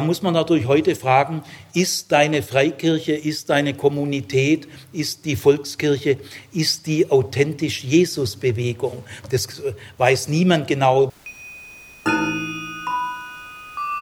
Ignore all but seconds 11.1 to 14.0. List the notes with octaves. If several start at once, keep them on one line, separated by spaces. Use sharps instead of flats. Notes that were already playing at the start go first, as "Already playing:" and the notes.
D#7
A1 D#4 E4 D#6 F6 F#6 D#7 E7
B5
D6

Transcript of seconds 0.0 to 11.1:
muss man natürlich heute fragen, ist deine Freikirche, ist deine Kommunität, ist die Volkskirche, ist die authentisch Jesus-Bewegung? Das weiß niemand genau.